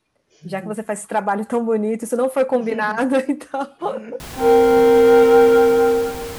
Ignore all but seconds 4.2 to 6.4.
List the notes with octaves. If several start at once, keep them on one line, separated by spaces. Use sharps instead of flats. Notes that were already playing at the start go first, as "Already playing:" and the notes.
C4 A#4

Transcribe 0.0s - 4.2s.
já que você faz esse trabalho tão bonito, isso não foi combinado, então.